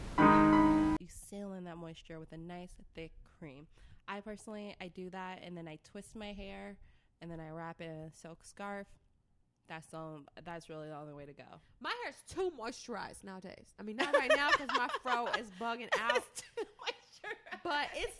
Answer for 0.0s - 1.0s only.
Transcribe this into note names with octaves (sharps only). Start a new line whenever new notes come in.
D#3 G#3 D#4 B5
B5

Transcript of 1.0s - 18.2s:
You seal in that moisture with a nice thick cream. I personally, I do that, and then I twist my hair, and then I wrap it in a silk scarf. That's the, that's really the only way to go. My hair's too moisturized nowadays. I mean, not right now because my fro is bugging out. But it's